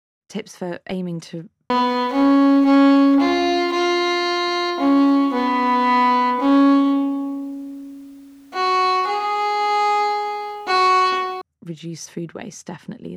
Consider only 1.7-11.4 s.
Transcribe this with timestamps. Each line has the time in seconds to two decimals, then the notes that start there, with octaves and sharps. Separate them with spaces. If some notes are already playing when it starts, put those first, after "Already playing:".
Already playing: B3
2.13 C#4
2.66 C#4
3.20 F4
3.73 F4
4.80 C#4
5.33 B3
6.40 C#4
8.54 F#4
9.08 G#4
10.67 F#4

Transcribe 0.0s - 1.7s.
Tips for aiming to